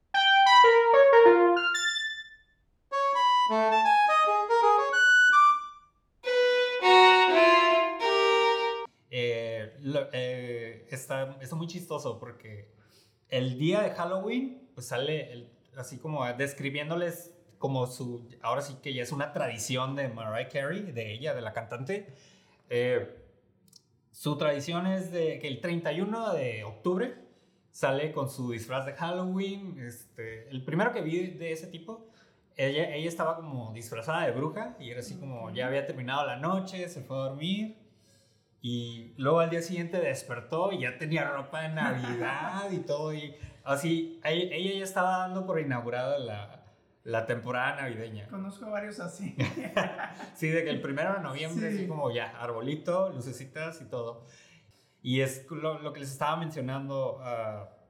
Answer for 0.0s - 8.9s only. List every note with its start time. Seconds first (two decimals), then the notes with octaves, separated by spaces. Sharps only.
0.14 G5
0.46 B5
0.64 A#4
0.93 C#5
1.12 A#4
1.25 F4
1.56 F6
1.74 A6
2.92 C#5
3.15 B5
3.50 A3
3.71 A5
3.85 G#5
4.09 D#5
4.27 G#4
4.49 A#4
4.63 G#4
4.78 C#5
4.93 F#6
5.33 D6
6.24 B4
6.81 F#4 A#5
7.30 E4 F4
8.00 G4 A#4